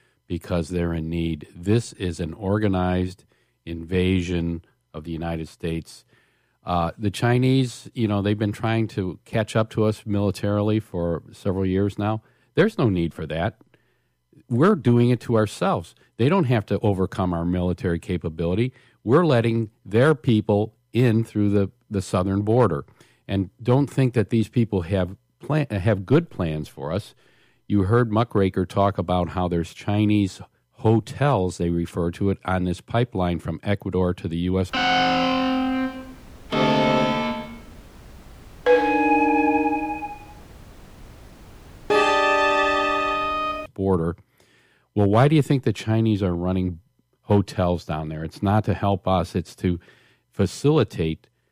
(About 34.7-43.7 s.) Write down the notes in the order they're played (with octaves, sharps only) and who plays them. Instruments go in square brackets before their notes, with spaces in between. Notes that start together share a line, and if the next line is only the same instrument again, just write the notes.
[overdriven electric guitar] C4 F#5
[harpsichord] D2 [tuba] C3 [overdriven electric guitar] A#3 D#5 [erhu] A4
[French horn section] D4 D#4 A#4 [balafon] B4 [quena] G#5
[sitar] D4 [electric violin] G4 A5 [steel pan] G#4 [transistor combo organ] D#5